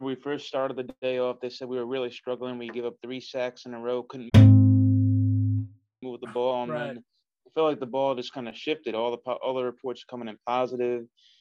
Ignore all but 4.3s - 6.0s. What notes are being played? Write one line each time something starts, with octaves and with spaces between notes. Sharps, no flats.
G#2 C4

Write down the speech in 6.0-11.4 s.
move the ball, and Right. then I felt like the ball just kind of shifted. All the all the reports coming in positive.